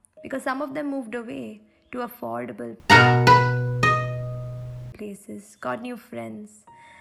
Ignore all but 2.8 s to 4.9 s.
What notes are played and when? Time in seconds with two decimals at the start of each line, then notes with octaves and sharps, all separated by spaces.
2.90 B2 A#4 F#5 A#5
3.27 B4
3.83 D#5